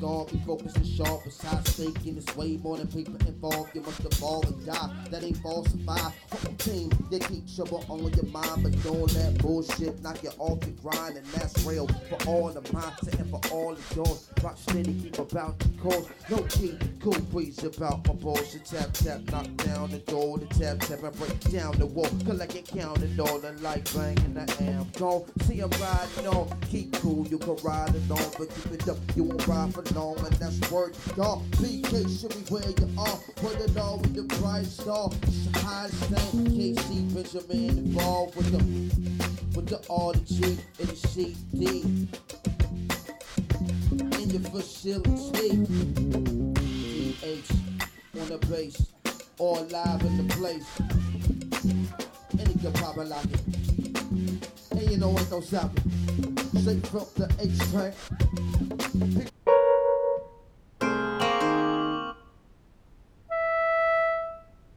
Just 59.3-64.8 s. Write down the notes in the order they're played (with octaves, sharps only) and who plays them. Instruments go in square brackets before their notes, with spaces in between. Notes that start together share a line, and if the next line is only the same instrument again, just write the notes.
[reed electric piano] A#4 B4 C#5 A#5
[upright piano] C2 A3 D7 [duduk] G#4 [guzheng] C5 [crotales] F6
[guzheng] A#3 C4 [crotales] C#6 D6 F#7
[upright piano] D#3 [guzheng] C5
[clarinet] E5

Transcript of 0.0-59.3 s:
God. Be focused and sharp. It's high stake and it's way more than paper involved. Give You must evolve and die. That ain't falsified. Whole team, they keep trouble on your mind, but don't let bullshit knock you off your grind. And that's real for all the mindset and for all the doors. Rock steady, keep about your course. No key, cool breeze about my bullshit. Tap, tap, knock down the door. The tap, tap, and break down the wall. Collect it, count it all, and like banging the amp. Go see I'm riding on. Keep cool, you can ride on, but keep it up. You won't ride for long, and that's word y'all. PK should be where you are. Put it all with the bright star. It's the highest thing. KC Benjamin involved with the with the RDG and the CD in your facility. DH on the bass, all live in the place. And it can pop it like it. And you know what don't stop it. Straight from the H track. Pick